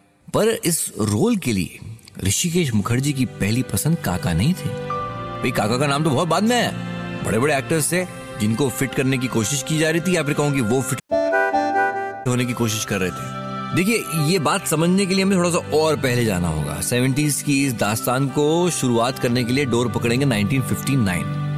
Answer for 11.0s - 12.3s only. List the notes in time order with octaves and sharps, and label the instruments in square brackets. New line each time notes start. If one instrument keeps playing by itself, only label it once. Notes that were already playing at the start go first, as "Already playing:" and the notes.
[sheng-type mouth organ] D4 [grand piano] E5
[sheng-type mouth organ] G4 B4
[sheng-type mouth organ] D4 [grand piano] G5
[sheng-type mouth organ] G4 B4
G4